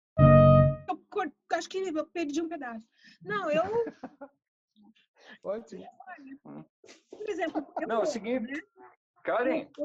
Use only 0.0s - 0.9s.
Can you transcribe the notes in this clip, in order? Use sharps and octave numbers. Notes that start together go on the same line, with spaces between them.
F#1 D3 A#3 D#5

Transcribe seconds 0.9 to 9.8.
eu acho que eu perdi um pedaço. Não, eu. Ótimo. Por exemplo. não, é o seguinte. Né? Karen,